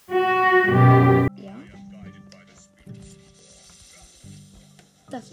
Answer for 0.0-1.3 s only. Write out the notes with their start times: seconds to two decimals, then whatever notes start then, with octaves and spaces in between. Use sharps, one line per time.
0.12 F#4
0.68 F#2 B2 G4